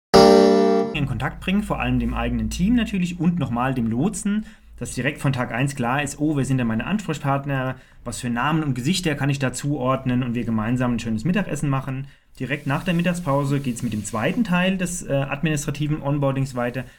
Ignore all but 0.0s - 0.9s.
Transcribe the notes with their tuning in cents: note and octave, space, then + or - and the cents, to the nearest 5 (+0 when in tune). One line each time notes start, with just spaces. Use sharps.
G3 +0 A#3 -35 D4 +0